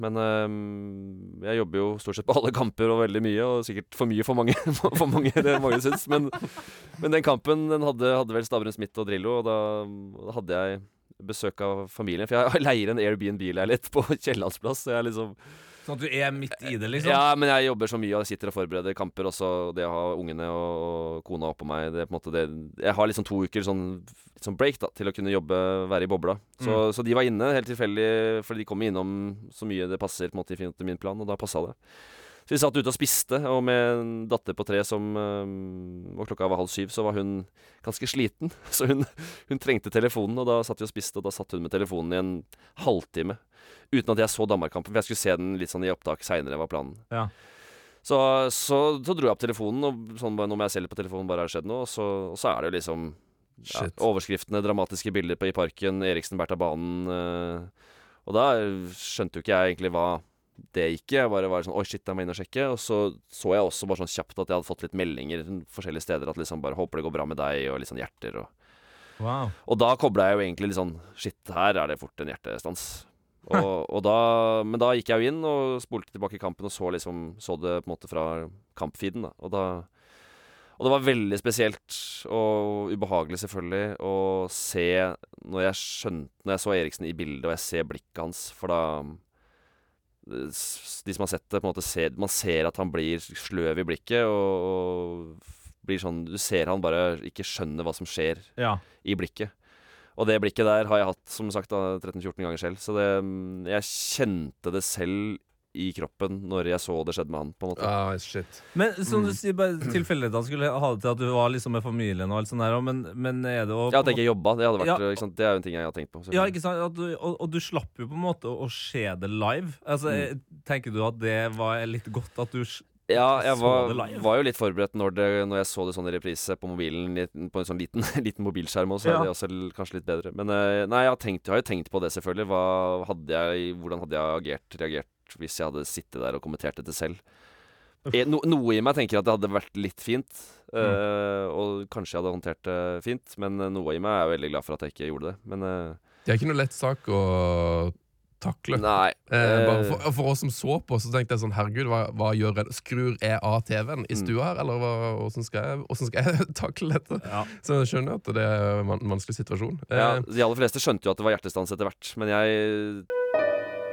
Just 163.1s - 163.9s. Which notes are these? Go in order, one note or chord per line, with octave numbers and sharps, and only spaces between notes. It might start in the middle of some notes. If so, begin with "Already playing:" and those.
Already playing: B4
D#5
D5